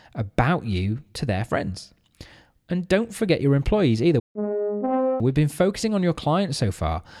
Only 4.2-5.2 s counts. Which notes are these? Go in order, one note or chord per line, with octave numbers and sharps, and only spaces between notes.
G#3
C4